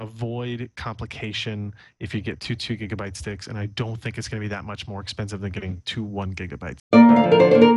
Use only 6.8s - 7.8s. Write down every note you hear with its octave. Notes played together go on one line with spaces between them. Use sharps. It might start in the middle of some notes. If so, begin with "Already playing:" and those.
A#3 D5
D2
F5
F3
A#4
D3 C5
A#3 C5
A#4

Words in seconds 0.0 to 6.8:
avoid complication if you get two two gigabyte sticks. And i don't think it's going to be that much more expensive than getting two one gigabyte